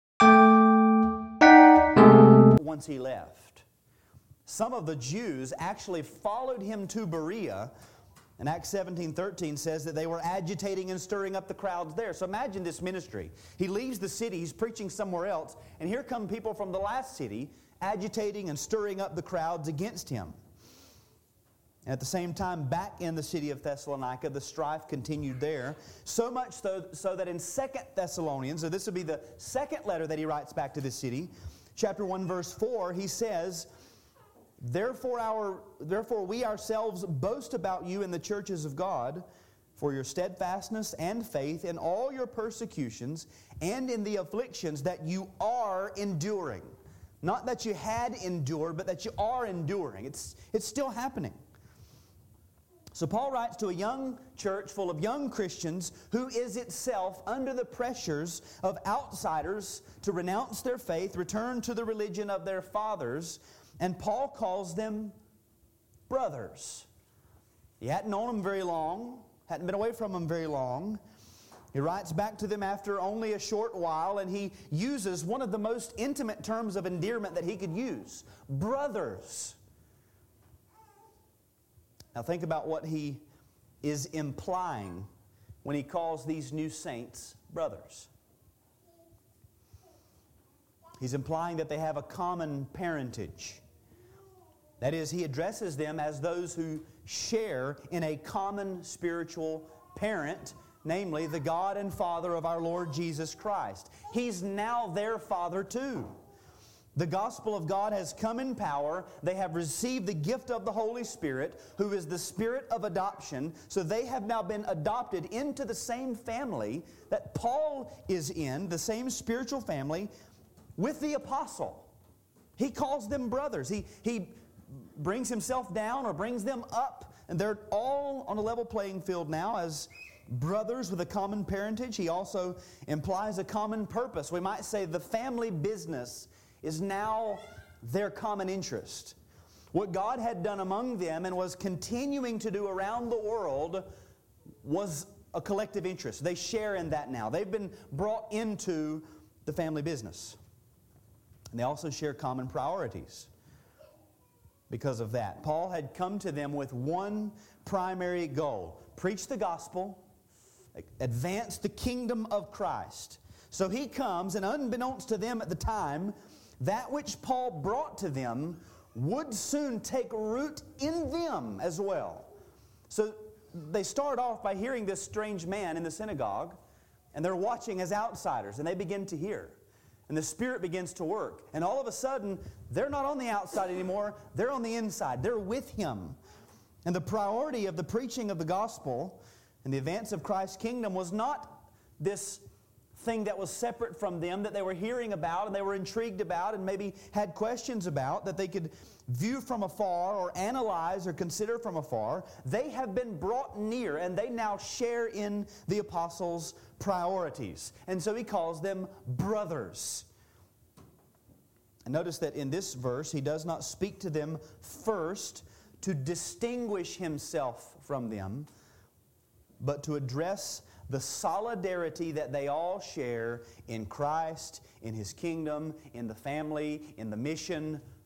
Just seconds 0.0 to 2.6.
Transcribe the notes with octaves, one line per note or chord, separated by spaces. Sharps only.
A3 G5 D6
D#4 D5 F#5 G5 B6
C3 G#3 A3 B3 G#4 A4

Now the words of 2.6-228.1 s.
once he left. Some of the Jews actually followed him to Berea. And Acts 17 13 says that they were agitating and stirring up the crowds there. So imagine this ministry. He leaves the city, he's preaching somewhere else, and here come people from the last city agitating and stirring up the crowds against him. At the same time, back in the city of Thessalonica, the strife continued there. So much so, so that in Second Thessalonians, so this would be the second letter that he writes back to the city, chapter 1, verse 4, he says, Therefore, our, therefore, we ourselves boast about you in the churches of God for your steadfastness and faith in all your persecutions and in the afflictions that you are enduring. Not that you had endured, but that you are enduring. It's, it's still happening. So, Paul writes to a young church full of young Christians who is itself under the pressures of outsiders to renounce their faith, return to the religion of their fathers, and Paul calls them brothers. He hadn't known them very long, hadn't been away from them very long. He writes back to them after only a short while, and he uses one of the most intimate terms of endearment that he could use brothers. Now, think about what he is implying when he calls these new saints brothers. He's implying that they have a common parentage. That is, he addresses them as those who share in a common spiritual parent, namely the God and Father of our Lord Jesus Christ. He's now their Father too. The gospel of God has come in power. They have received the gift of the Holy Spirit, who is the spirit of adoption. So they have now been adopted into the same family that Paul is in, the same spiritual family with the apostle. He calls them brothers. He, he brings himself down or brings them up, and they're all on a level playing field now as brothers with a common parentage. He also implies a common purpose. We might say the family business is now their common interest. What God had done among them and was continuing to do around the world was a collective interest. They share in that now. They've been brought into the family business. And they also share common priorities because of that. Paul had come to them with one primary goal preach the gospel, advance the kingdom of Christ. So he comes, and unbeknownst to them at the time, that which Paul brought to them would soon take root in them as well. So they start off by hearing this strange man in the synagogue, and they're watching as outsiders, and they begin to hear. And the Spirit begins to work. And all of a sudden, they're not on the outside anymore, they're on the inside. They're with Him. And the priority of the preaching of the gospel and the advance of Christ's kingdom was not this thing that was separate from them that they were hearing about and they were intrigued about and maybe had questions about that they could view from afar or analyze or consider from afar. They have been brought near and they now share in the apostles' priorities. And so he calls them brothers. And notice that in this verse, he does not speak to them first to distinguish himself from them, but to address the solidarity that they all share in Christ, in His kingdom, in the family, in the mission.